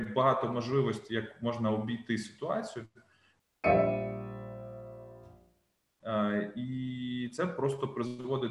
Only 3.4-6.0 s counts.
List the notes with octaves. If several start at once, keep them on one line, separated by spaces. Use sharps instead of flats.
A#1 G3 D5 E5 C#7 D#7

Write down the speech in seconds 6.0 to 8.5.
І це просто призводить